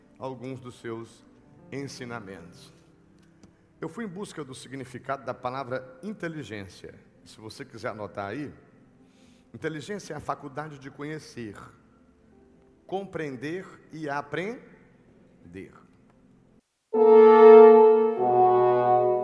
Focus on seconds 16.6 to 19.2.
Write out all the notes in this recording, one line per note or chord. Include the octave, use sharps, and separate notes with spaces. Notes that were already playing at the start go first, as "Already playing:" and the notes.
A#3 A4
B2 G#3 F#4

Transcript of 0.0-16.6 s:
alguns dos seus ensinamentos. Eu fui em busca do significado da palavra inteligência. Se você quiser anotar aí, inteligência é a faculdade de conhecer, compreender e aprender